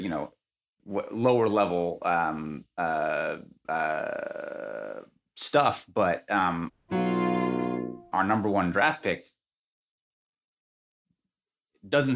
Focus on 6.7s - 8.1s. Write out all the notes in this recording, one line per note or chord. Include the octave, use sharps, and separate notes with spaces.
B1 F#3 F4